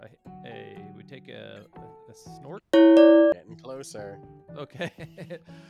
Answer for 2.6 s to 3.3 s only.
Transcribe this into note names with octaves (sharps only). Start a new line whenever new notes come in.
E4 C#5
D5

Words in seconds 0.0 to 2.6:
A, a we take a, a, a snort.